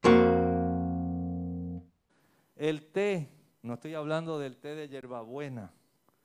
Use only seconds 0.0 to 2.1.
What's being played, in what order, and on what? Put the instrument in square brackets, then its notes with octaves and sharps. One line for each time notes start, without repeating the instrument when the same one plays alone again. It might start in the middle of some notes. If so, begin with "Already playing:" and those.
[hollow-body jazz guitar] F2 A#3 F#4